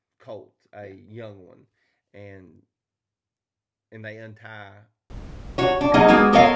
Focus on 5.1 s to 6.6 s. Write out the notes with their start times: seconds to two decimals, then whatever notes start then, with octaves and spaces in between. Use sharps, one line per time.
5.58 F#4 C#5
5.81 D4
5.94 F#3 A#3 B3 D#4 G#4 D#5
6.08 G#3 A#3 B3 F#4 G#4
6.33 B3 A4 A#4 C#5 D#5 F5